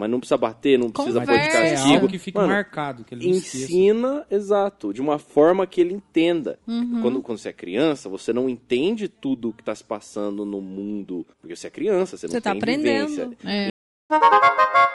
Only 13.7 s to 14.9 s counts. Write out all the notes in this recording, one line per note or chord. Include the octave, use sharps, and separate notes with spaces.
D#4
A#4 C#5
G#4 C5
C#5 F5
C5 D#5
C#5 F5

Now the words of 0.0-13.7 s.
Mas não precisa bater, não precisa pôr de Conversa. É castigo. algo que fica Mano, marcado, que ele ensina, exato, de uma forma que ele entenda. Uhum. Quando, quando você é criança, você não entende tudo que está se passando no mundo, porque você é criança, você não Você tá tem aprendendo. É.